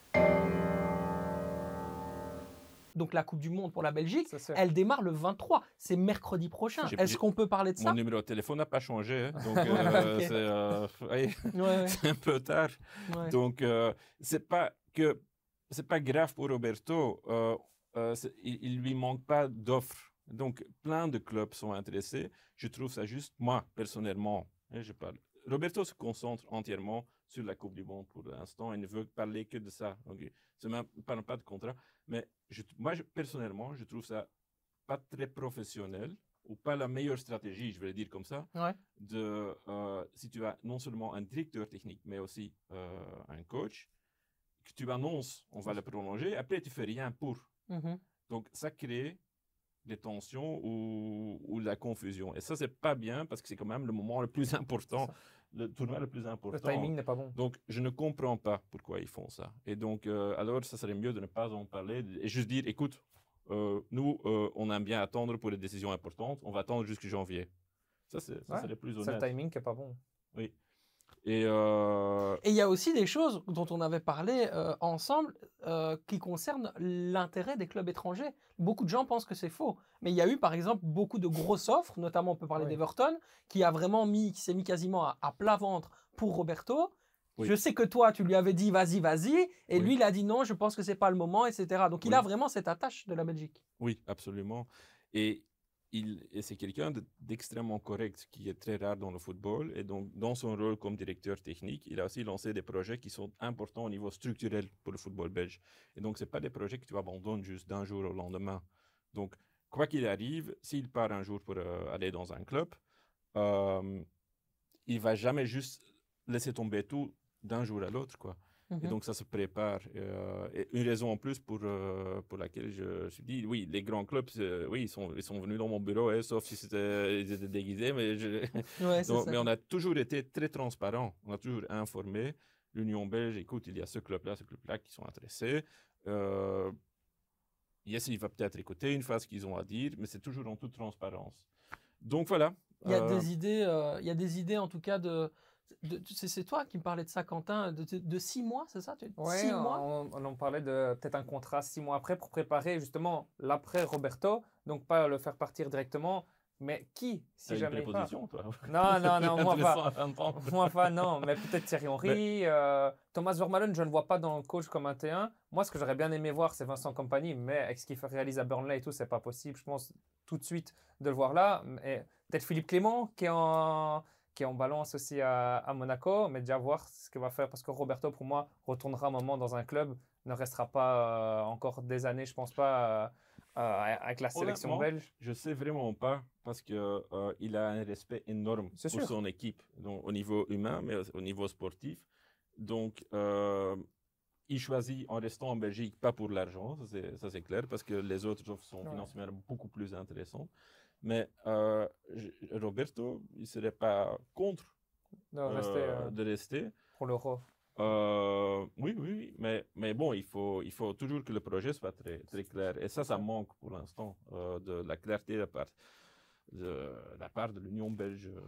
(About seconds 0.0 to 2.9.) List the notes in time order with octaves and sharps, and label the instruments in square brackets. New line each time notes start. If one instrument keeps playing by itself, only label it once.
[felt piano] D#1 F2 D5 D#5 C7